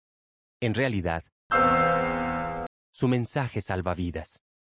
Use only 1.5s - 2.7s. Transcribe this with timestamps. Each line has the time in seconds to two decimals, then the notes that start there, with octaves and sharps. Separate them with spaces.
1.51 E2 B3 C4 F5 E6 G6